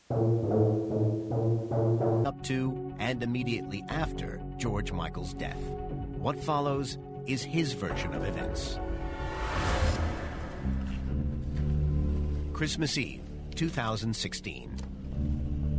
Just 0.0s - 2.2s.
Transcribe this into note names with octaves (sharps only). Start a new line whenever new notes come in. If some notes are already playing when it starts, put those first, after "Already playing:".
A#2
G#2
A2
A2
A#2
A#2
A#2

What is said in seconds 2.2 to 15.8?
up to and immediately after George Michael's death. What follows is his version of events. Christmas Eve, 2016.